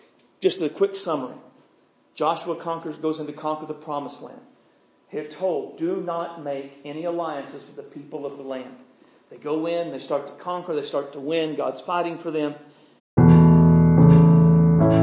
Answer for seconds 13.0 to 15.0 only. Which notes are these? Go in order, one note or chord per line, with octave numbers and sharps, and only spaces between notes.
E2 B2 A3
E2 C#3 A3
A2 E3 A3 C#4 E4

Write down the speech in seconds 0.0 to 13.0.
Just a quick summary. Joshua conquers, goes in to conquer the promised land. They're told, do not make any alliances with the people of the land. They go in, they start to conquer, they start to win, God's fighting for them.